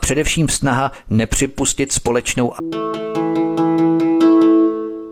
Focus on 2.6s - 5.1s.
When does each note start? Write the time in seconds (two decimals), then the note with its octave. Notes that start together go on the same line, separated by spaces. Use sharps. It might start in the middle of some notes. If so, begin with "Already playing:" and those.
Already playing: E3
2.72 A3
2.94 A3
3.15 E3
3.35 E3
3.57 E3
3.78 E3
4.00 E3
4.20 A3 E4
4.41 A3